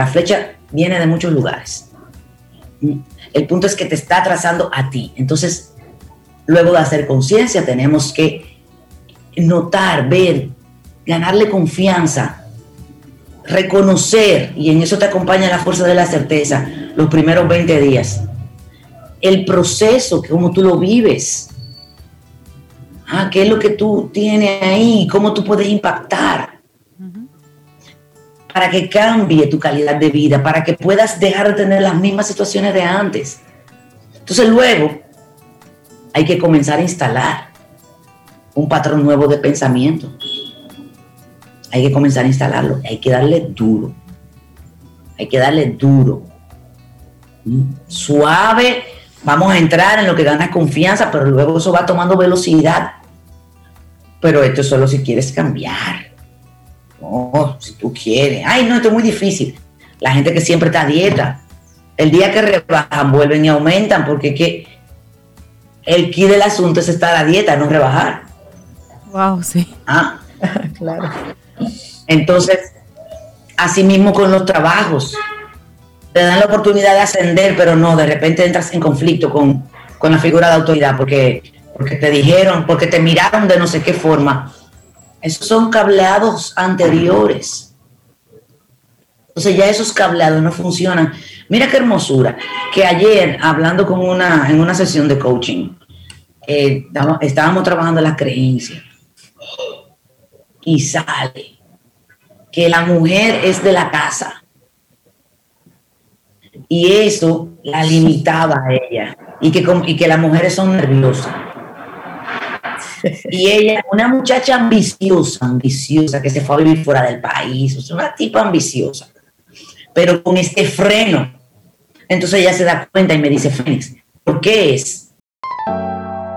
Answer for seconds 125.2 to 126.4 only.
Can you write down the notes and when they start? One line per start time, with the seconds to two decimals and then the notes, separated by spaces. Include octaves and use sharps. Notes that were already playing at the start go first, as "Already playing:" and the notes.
125.44 C6
125.51 B5
125.59 A5
125.67 F#2 F#3 A3 E5 G5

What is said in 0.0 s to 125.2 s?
flecha viene de muchos lugares. El punto es que te está trazando a ti. Entonces, luego de hacer conciencia, tenemos que notar, ver, ganarle confianza, reconocer, y en eso te acompaña la fuerza de la certeza, los primeros 20 días. El proceso, cómo tú lo vives. Ah, ¿Qué es lo que tú tienes ahí? ¿Cómo tú puedes impactar? Para que cambie tu calidad de vida, para que puedas dejar de tener las mismas situaciones de antes. Entonces luego hay que comenzar a instalar un patrón nuevo de pensamiento. Hay que comenzar a instalarlo, hay que darle duro. Hay que darle duro. Suave, vamos a entrar en lo que gana confianza, pero luego eso va tomando velocidad. Pero esto es solo si quieres cambiar no, si tú quieres. Ay, no, esto es muy difícil. La gente que siempre está a dieta, el día que rebajan, vuelven y aumentan, porque que el key del asunto es estar a dieta, no rebajar. Wow, sí. Ah, claro. Entonces, así mismo con los trabajos. Te dan la oportunidad de ascender, pero no, de repente entras en conflicto con, con la figura de autoridad, porque, porque te dijeron, porque te miraron de no sé qué forma esos son cableados anteriores. Entonces ya esos cableados no funcionan. Mira qué hermosura. Que ayer, hablando con una, en una sesión de coaching, eh, estábamos trabajando las creencias. Y sale que la mujer es de la casa. Y eso la limitaba a ella. Y que, y que las mujeres son nerviosas. Y ella, una muchacha ambiciosa, ambiciosa, que se fue a vivir fuera del país, o una tipa ambiciosa, pero con este freno. Entonces ella se da cuenta y me dice, Fénix, ¿por qué es